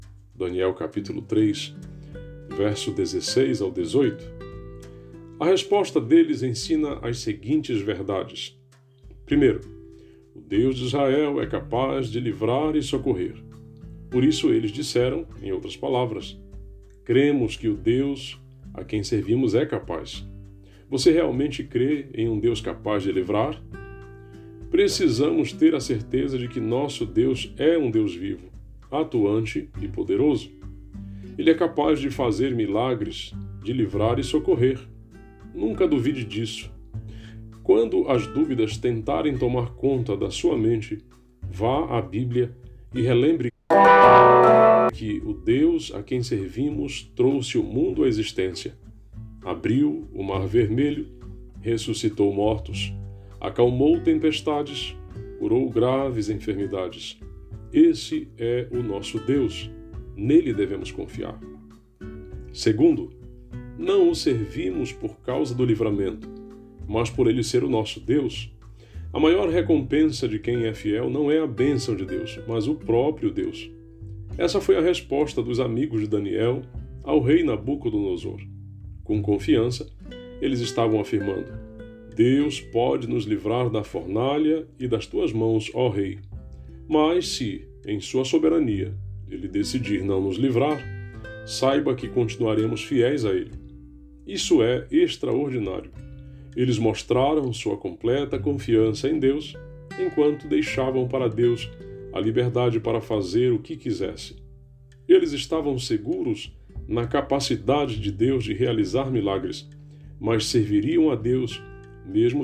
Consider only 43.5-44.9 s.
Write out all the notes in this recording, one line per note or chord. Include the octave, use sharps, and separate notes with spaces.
E3 G3
B4 D5 E5
B2 F#3 A3
A3 E5